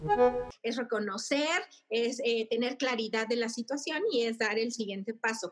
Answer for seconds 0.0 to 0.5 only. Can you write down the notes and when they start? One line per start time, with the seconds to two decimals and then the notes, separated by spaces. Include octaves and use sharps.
0.01 D#3
0.09 G#4
0.16 B3